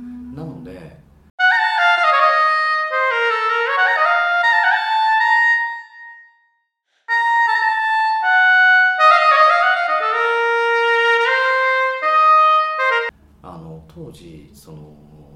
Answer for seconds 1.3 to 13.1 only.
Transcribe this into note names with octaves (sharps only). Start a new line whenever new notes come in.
F#5
A#5
A5
F5
F5
D#5
C#5
D#5
C5
A#4
A4
A#4
C#5
F#5
A#5
D#5
F5
A#5
A5
F#5
A5
A#5
A#5
A5
A#5
A5
F#5
D#5
F5
D#5
C#5
D#5
F5
F#5
F5
D#5
A4
A#4
A#4
C5
D#5
C5
A#4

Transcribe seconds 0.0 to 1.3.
なので